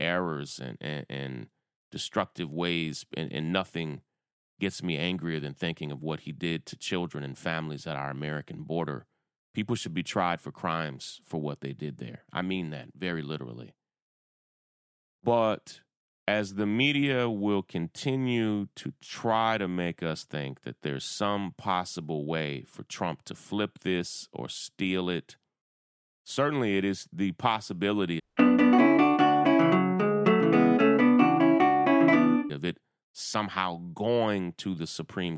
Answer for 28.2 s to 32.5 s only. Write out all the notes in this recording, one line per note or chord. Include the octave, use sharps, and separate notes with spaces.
F#2 B3 D4
B3 D4
F#4
D3 C#4 E4
D4 F#4
D2 D4 F#4
C#4 E4
C#3 E3
F#3
D2 G#3
F#3 A3
C#3 E3
G#3 B3
C#2 A3 C#4
B3 D4
C#3 E3 D4 F#4
C#4 E4
C#2 D4 F#4
C#4 E4
C#3 E3
E4
B3 D4